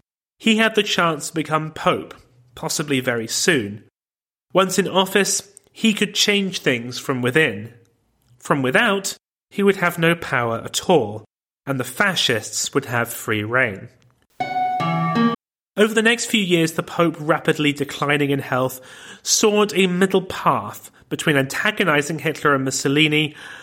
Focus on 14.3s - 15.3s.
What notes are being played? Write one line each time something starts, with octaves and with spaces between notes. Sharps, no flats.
F#5
E3
A#3